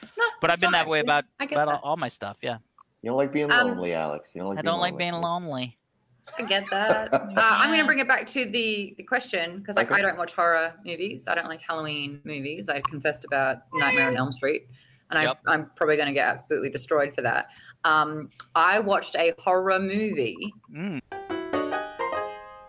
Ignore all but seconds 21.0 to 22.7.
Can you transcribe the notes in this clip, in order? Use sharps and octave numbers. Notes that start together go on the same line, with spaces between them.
G4
E4 F#4
D4 F#4 A4 C#5 D#5
G4 D#5 F#5 G#5
A#4 C5 A#5 C6
G#4 C5 D#5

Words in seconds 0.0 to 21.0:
No, But I've been not that way about I about all, that. all my stuff. Yeah, You don't like being Um, lonely, Alex. You don't like. I don't like lonely. being lonely. I get that. uh, I'm going to bring it back to the the question because like Okay. I don't watch horror movies. I don't like Halloween movies. I confessed about Nightmare on Elm Street, and Yep. I, I'm probably going to get absolutely destroyed for that. Um, I watched a horror movie Mm.